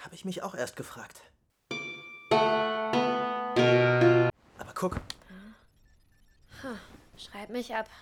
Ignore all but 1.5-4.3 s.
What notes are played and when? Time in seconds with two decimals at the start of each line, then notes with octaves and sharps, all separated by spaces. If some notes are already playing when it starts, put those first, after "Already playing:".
1.71 D6
2.31 A3 F#5
2.93 B3
3.56 B2 A#4
4.01 F4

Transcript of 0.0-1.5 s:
Habe ich mich auch erst gefragt.